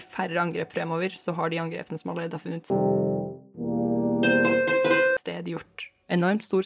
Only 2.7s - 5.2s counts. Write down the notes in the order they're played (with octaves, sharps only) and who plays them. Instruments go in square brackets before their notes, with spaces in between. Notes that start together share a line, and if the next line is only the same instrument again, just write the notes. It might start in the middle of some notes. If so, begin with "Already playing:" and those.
Already playing: [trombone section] F2 C3 D#3 G3
E2 B2 G3 A#3 D4
[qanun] C5
C5
C5
B4
C5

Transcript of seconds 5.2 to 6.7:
sted, gjort enormt stor